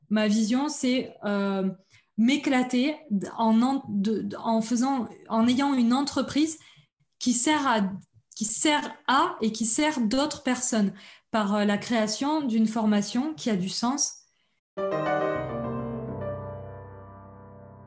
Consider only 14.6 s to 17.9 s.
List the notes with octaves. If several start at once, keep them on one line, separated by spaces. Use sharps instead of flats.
G3 D5
D#3 C5 D#5
G3 D5 F#5
G3 C5 D#5
C2
A#2 D5
C2 C5
C2
A3
G2
D5